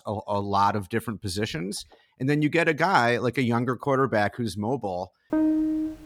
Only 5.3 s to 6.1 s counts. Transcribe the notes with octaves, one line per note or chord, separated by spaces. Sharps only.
D#4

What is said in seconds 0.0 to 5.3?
a, a lot of different positions. And then you get a guy like a younger quarterback who's mobile.